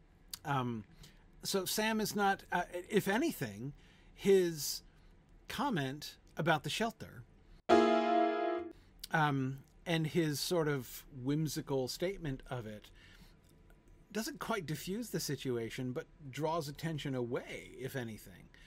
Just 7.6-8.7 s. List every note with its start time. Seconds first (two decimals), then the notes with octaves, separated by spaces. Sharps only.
7.69 A#3 E4 F4 G#4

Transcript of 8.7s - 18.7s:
um, and his sort of whimsical statement of it doesn't quite diffuse the situation, but draws attention away, if anything,